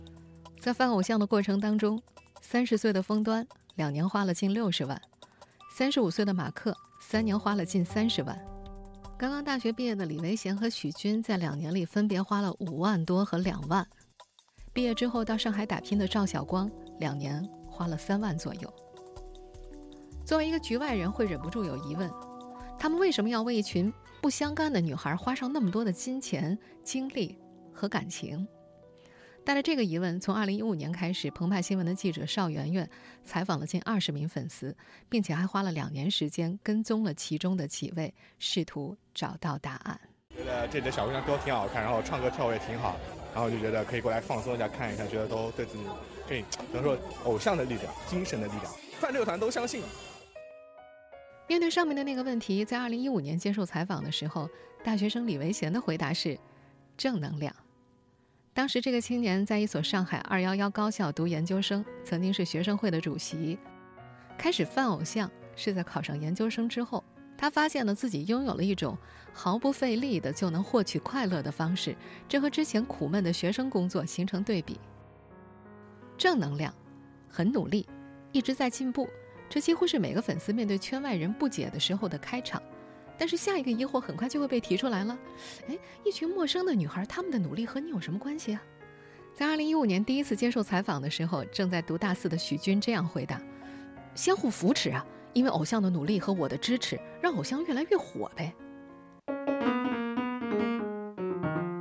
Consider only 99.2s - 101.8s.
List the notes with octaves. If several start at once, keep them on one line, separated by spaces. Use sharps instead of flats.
C#4
C#4
A#3
B3
B3
A#3
B3
A#3
G#3
A#3
G#3
F#3
F3
D#3
F3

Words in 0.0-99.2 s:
在翻偶像的过程当中，三十岁的封端两年花了近六十万，三十五岁的马克三年花了近三十万，刚刚大学毕业的李维贤和许军在两年里分别花了五万多和两万，毕业之后到上海打拼的赵晓光两年花了三万左右。作为一个局外人，会忍不住有疑问：他们为什么要为一群？不相干的女孩花上那么多的金钱、精力和感情，带着这个疑问，从二零一五年开始，澎湃新闻的记者邵媛媛采访了近二十名粉丝，并且还花了两年时间跟踪了其中的几位，试图找到答案。觉得这里的小姑娘都挺好看，然后唱歌跳舞也挺好，然后就觉得可以过来放松一下，看一下，觉得都对自己，可以怎么说，偶像的力量、精神的力量，饭六团都相信。面对上面的那个问题，在二零一五年接受采访的时候，大学生李维贤的回答是：正能量。当时这个青年在一所上海二幺幺高校读研究生，曾经是学生会的主席。开始泛偶像是在考上研究生之后，他发现了自己拥有了一种毫不费力的就能获取快乐的方式，这和之前苦闷的学生工作形成对比。正能量，很努力，一直在进步。这几乎是每个粉丝面对圈外人不解的时候的开场。但是下一个疑惑很快就会被提出来了，哎，一群陌生的女孩，她们的努力和你有什么关系啊？在二零一五年第一次接受采访的时候，正在读大四的许军这样回答：“相互扶持啊，因为偶像的努力和我的支持，让偶像越来越火呗。”